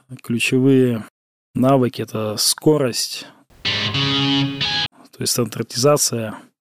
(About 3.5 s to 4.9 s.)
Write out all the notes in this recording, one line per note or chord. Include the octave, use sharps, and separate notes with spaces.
G#2 G3
C#3
B3 G#5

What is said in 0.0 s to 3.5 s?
ключевые навыки, это скорость,